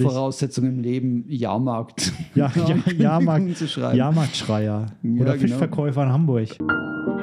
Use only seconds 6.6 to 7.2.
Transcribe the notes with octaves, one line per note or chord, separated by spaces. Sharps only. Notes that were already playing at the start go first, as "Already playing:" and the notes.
Already playing: G2 D#3 A#3
F6
G3 A#3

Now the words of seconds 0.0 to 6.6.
Voraussetzung im Leben, Jahrmarkt. Ja, ja, Jahrmarkt, zu schreiben. Jahrmarktschreier. Ja, Oder genau. Fischverkäufer in Hamburg.